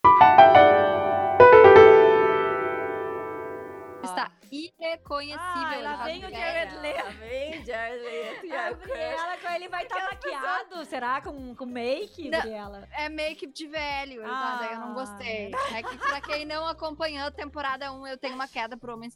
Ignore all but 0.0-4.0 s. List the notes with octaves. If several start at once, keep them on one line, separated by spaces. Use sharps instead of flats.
B5 D6
F#5 A5
E5 G5
D5 F#5
B4
A4
G4
A4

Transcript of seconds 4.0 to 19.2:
está irreconhecível. Ah, lá vem o. Jared Leto. Lá vem Jared Leto e a A Briela, com ele vai estar maquiado, será? Com, com make, Não. Briela? É make de velho, Ah. eu não gostei. É que pra quem não acompanhou a temporada 1, eu tenho uma queda por homens